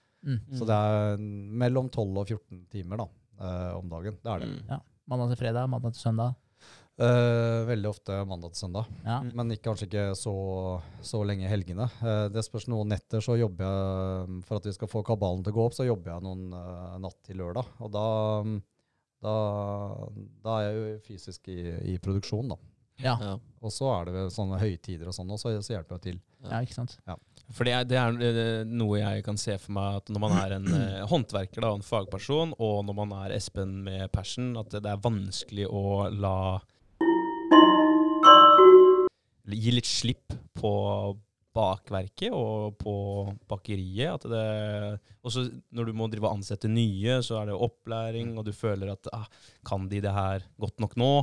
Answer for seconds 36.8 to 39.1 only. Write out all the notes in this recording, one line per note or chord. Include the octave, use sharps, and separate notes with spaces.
E4
D#4 E4 D#5 C6
D5 C6 C#6 E6
F#4